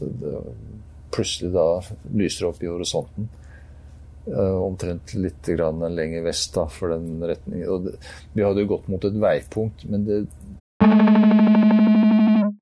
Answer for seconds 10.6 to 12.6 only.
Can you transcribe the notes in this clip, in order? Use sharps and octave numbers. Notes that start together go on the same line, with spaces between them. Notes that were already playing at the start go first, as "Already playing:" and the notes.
G#3 A3